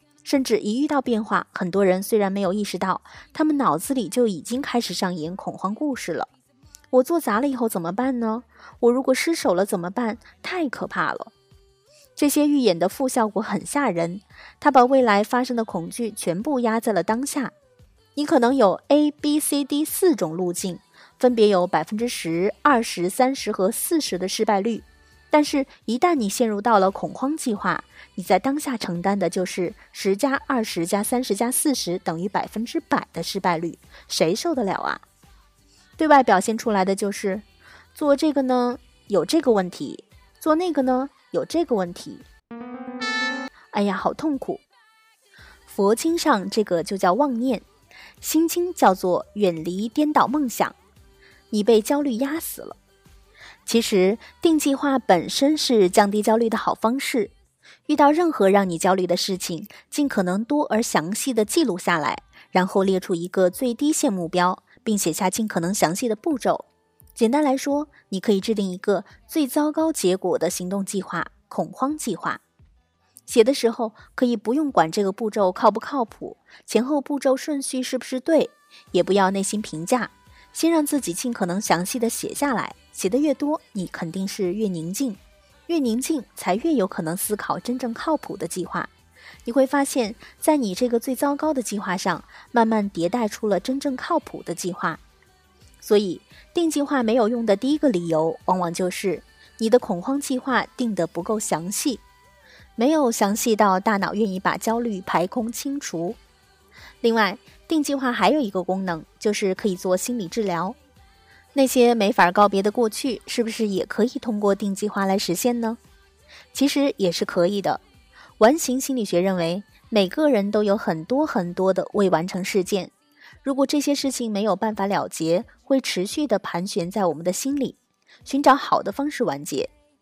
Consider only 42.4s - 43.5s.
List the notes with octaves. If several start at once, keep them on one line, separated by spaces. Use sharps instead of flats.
A#3
B3
C4
B3
A#3 A4
C4
C#4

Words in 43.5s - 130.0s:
哎呀，好痛苦。佛经上这个就叫妄念，心经叫做远离颠倒梦想。你被焦虑压死了。其实定计划本身是降低焦虑的好方式。遇到任何让你焦虑的事情，尽可能多而详细的记录下来，然后列出一个最低限目标，并写下尽可能详细的步骤。简单来说，你可以制定一个最糟糕结果的行动计划——恐慌计划。写的时候可以不用管这个步骤靠不靠谱，前后步骤顺序是不是对，也不要内心评价，先让自己尽可能详细的写下来。写的越多，你肯定是越宁静，越宁静才越有可能思考真正靠谱的计划。你会发现在你这个最糟糕的计划上，慢慢迭代出了真正靠谱的计划。所以，定计划没有用的第一个理由，往往就是你的恐慌计划定得不够详细，没有详细到大脑愿意把焦虑排空清除。另外，定计划还有一个功能，就是可以做心理治疗。那些没法告别的过去，是不是也可以通过定计划来实现呢？其实也是可以的。完形心理学认为，每个人都有很多很多的未完成事件。如果这些事情没有办法了结，会持续的盘旋在我们的心里。寻找好的方式完结，